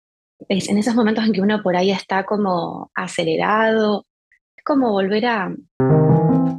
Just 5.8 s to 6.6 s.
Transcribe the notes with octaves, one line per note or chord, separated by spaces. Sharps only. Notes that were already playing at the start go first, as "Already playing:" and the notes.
Already playing: C3
D#3
E3
C4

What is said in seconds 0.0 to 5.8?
es en esos momentos en que uno por ahí está como acelerado, es como volver a,